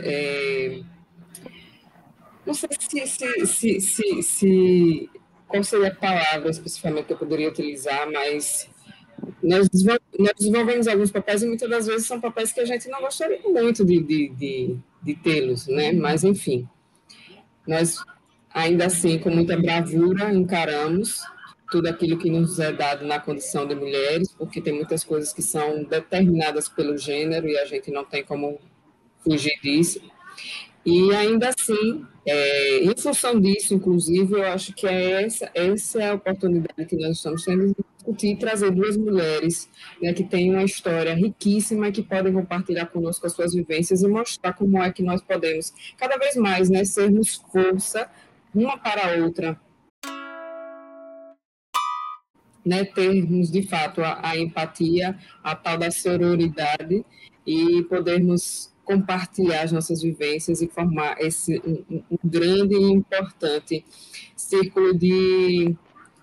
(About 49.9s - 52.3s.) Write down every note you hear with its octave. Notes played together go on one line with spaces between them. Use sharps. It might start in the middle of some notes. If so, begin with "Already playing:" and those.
C#4 E4
B5 C6 D6 D#6